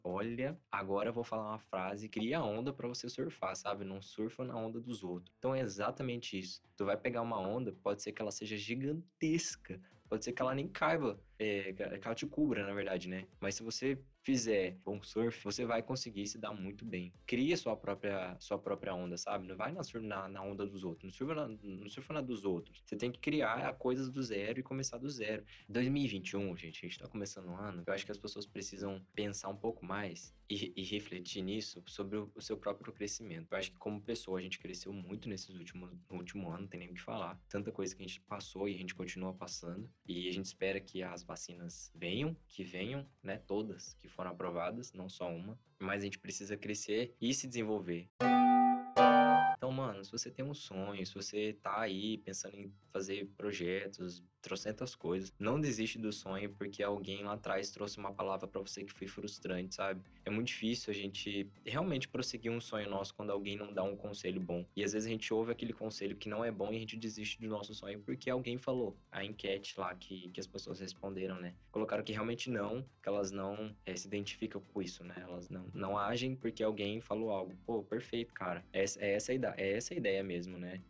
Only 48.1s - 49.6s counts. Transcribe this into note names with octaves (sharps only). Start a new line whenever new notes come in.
B3 G4
D#3 B3 D5 G5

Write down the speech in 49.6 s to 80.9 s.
Então, mano, se você tem um sonho, se você tá aí pensando em fazer projetos, trocentas coisas. Não desiste do sonho porque alguém lá atrás trouxe uma palavra para você que foi frustrante, sabe? É muito difícil a gente realmente prosseguir um sonho nosso quando alguém não dá um conselho bom. E às vezes a gente ouve aquele conselho que não é bom e a gente desiste do nosso sonho porque alguém falou. A enquete lá que, que as pessoas responderam, né? Colocaram que realmente não, que elas não é, se identificam com isso, né? Elas não, não agem porque alguém falou algo. Pô, perfeito, cara. É, é essa a ideia, é essa a ideia mesmo, né?